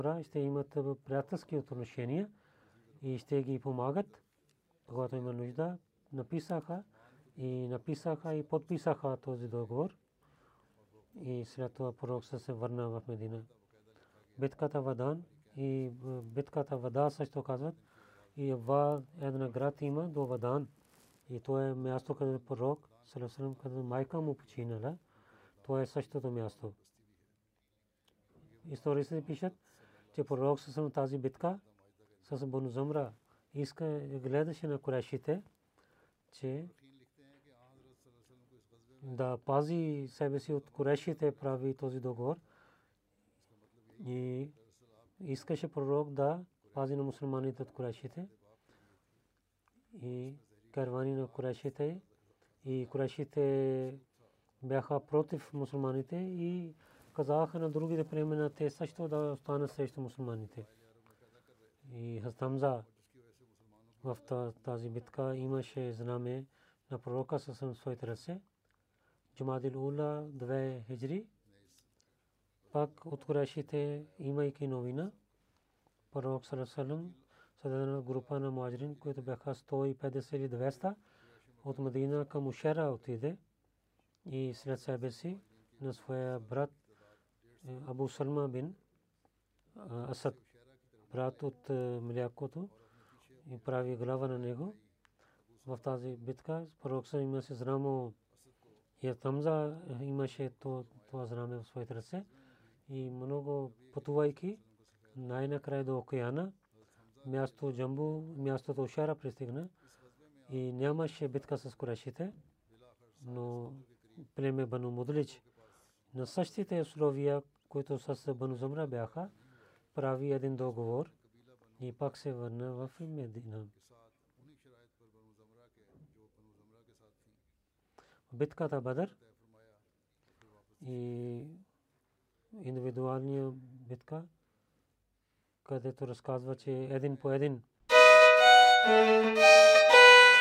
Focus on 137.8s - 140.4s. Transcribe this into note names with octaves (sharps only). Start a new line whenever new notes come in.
B4 D#5
F#5
A3
D#5 G5
B4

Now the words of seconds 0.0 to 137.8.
ще имат приятелски отношения и ще ги помагат, когато има нужда. Написаха и написаха и подписаха този договор и след това пророк се върна в Медина. Битката Вадан и битката Вада също казват. И в една град има до Вадан. И то е място, където пророк, където майка му починала. То е същото място. Историците пишат, че пророк с тази битка с Бонзамра иска гледаше на курешите, че да пази себе си от корешите прави този договор. И искаше пророк да пази на мусулманите от Курайшите и карвани на Курайшите и Курайшите бяха против мусулманите и казаха на другите племена те също да останат срещу мусулманите. И Хастамза в тази битка имаше знаме на пророка със своите ръце. Джумадил Ула 2 хиджри. Пак от Курашите имайки новина. Пророк Салесалем създадена група на муаджирин, които бяха 150 или 200 от Мадина към Ушера отиде и след себе си на своя брат Абу Салма бин Асад, брат от млякото и прави глава на него. В тази битка пророк са имаше зрамо и Тамза имаше това знаме в своите ръце и много пътувайки най-накрая до океана, място Джамбу, мястото Ошара пристигна и нямаше битка с Курашите, но племе Бану Мудлич на същите условия, които с Бану бяха, прави един договор и пак се върна в Медина. битката Бадър и индивидуалния битка, където разказва, че един по един